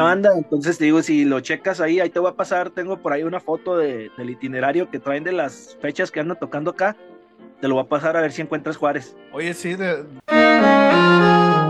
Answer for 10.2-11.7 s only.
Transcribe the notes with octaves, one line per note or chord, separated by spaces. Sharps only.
A#3 D#4
G#3 C#4
F3 F4
G#4
D#3